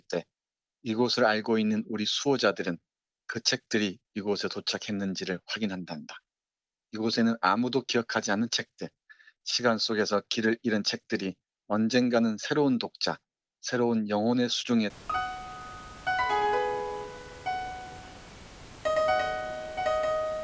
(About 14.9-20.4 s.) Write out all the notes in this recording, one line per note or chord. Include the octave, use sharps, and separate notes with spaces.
D#6
F#5 F#6
F#5 F#6
B5 B6
G#4 G#5
G#4 G#5
B4 B5
F#5
D#5
D#5
F#5
D#5
F#5
D#5
D#5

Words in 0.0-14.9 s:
때, 이곳을 알고 있는 우리 수호자들은 그 책들이 이곳에 도착했는지를 확인한단다. 이곳에는 아무도 기억하지 않는 책들, 시간 속에서 길을 잃은 책들이 언젠가는 새로운 독자, 새로운 영혼의 수중에